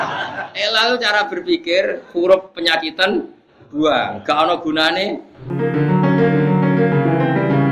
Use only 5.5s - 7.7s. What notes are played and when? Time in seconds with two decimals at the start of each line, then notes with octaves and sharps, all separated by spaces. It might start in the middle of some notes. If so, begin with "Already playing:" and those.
Already playing: C#3 F3
5.59 A#3
5.74 D3
5.88 F#3
6.03 C#4
6.18 A#3
6.33 D3
6.47 F#3
6.62 C#4
6.77 A#3
6.92 C#3
7.05 E3
7.20 C4
7.36 G3
7.50 C#3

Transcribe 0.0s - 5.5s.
elal cara berpikir huruf penyakitan buang, gak ana gunane